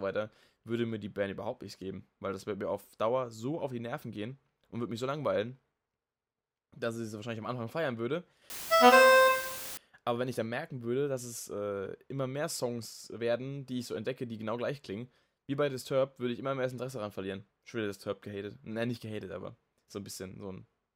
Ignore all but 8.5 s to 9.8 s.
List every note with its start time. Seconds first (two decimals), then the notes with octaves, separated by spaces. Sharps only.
8.71 E5
8.82 B3
8.92 C5